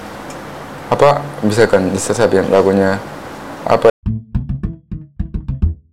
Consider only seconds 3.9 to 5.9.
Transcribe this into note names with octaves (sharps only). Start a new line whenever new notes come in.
A2
B2
C3
E3
D#3
E3
D#3
C3
E2